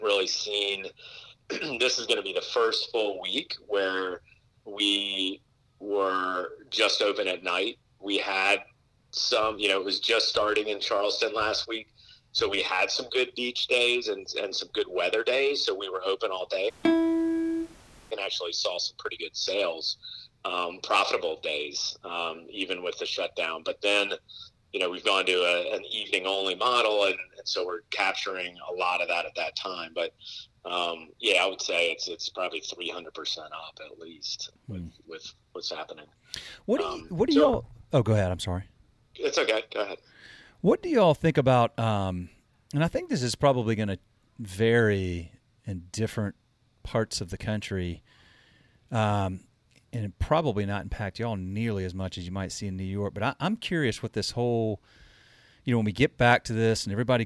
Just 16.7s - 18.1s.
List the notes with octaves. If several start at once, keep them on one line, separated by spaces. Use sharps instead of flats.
E4